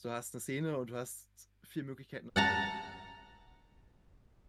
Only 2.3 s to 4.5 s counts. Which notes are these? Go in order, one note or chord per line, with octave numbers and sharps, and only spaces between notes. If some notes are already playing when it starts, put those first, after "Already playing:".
F#5 A5 A#5